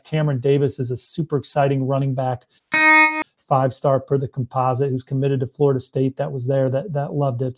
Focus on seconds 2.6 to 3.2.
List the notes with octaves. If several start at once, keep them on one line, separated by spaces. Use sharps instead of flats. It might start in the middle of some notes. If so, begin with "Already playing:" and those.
D#4